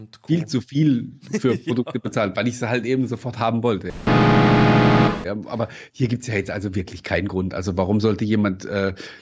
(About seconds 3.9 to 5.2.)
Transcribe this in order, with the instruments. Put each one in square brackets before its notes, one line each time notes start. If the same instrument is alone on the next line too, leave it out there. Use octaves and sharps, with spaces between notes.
[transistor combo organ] B2 D3 D#3 F3 G#3 A3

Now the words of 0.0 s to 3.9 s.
viel zu viel für Produkte bezahlt, weil ich sie halt eben sofort haben wollte.